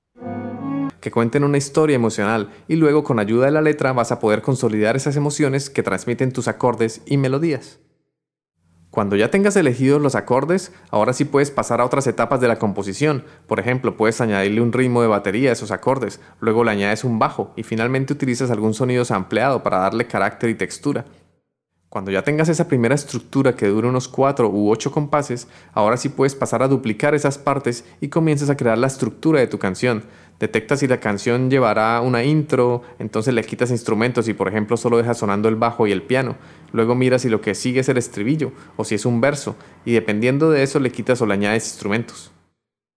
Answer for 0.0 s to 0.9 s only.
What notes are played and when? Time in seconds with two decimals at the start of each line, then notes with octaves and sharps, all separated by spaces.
0.18 G#2 F3 A#3 B3
0.59 D#3 C#4